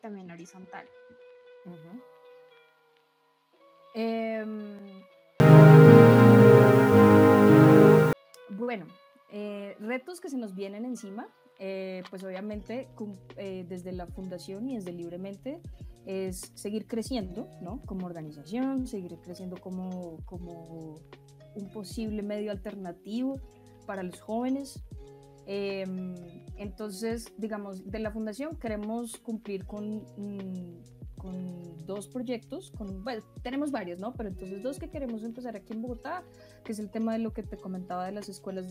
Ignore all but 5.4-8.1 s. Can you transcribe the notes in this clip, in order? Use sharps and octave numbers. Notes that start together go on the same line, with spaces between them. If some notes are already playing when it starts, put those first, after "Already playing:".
Already playing: C3 D#3 G#3 C4 A#4
A#2 G#3 C4 A#4
C3 G#3 C4 A#4
G#2 G#3 C4
C3 D#3 G#3 C4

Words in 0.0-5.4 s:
también horizontal. Em,